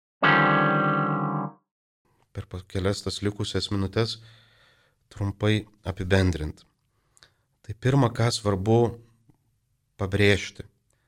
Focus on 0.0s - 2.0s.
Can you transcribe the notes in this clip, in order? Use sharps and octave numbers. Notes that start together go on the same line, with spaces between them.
D3 D#3 F3 G3 C#4